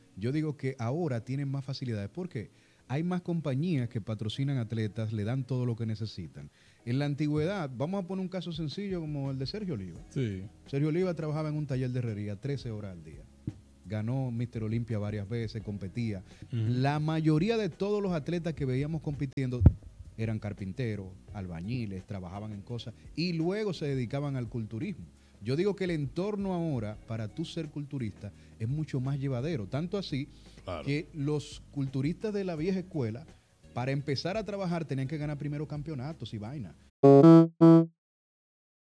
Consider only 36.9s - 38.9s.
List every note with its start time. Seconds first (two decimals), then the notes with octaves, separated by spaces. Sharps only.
37.03 C#3
37.23 E3
37.61 E3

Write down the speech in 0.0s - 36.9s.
yo digo que ahora tienen más facilidades. ¿Por qué? Hay más compañías que patrocinan atletas, le dan todo lo que necesitan. En la antigüedad, vamos a poner un caso sencillo como el de Sergio Oliva. Sí. Sergio Oliva trabajaba en un taller de herrería 13 horas al día. Ganó Mister Olimpia varias veces, competía. La mayoría de todos los atletas que veíamos compitiendo eran carpinteros, albañiles, trabajaban en cosas y luego se dedicaban al culturismo. Yo digo que el entorno ahora para tú ser culturista es mucho más llevadero, tanto así Claro. que los culturistas de la vieja escuela para empezar a trabajar tenían que ganar primero campeonatos y vaina